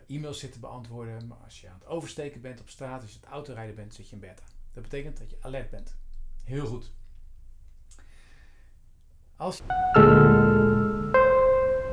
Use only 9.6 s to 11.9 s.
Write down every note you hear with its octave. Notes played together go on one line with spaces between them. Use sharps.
F#5
D2 A#2 G#3 A4 E6 F6
C5